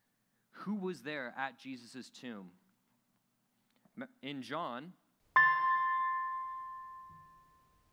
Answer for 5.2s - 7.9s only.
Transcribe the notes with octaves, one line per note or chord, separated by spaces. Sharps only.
C6 A6